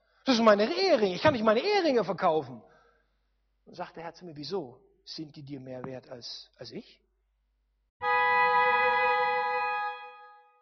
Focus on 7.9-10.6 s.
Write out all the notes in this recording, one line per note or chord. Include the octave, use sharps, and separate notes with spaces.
B4 G#5 D#6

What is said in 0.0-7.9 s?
Das sind meine Eheringe. Ich kann nicht meine Eheringe verkaufen. Und sagt der Herr zu mir, wieso? Sind die dir mehr wert als, als ich?